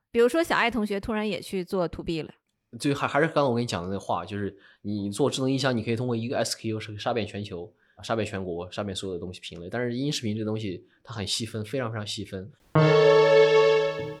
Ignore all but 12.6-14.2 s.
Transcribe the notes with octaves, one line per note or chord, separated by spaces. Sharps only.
D#3 A4 C#5